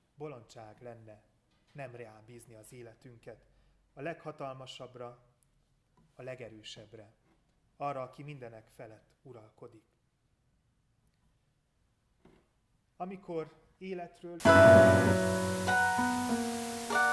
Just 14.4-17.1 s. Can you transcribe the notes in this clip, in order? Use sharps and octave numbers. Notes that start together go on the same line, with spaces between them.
F#2 E4 B4 E5
G2
A#2
F#3
F#3
B4 F#5 A#5
B3
A#3
A#4 D5 F#5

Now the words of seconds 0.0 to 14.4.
bolondság lenne nem reál bízni az életünket a leghatalmasabbra, a legerősebbre, arra, aki mindenek felett uralkodik. Amikor életről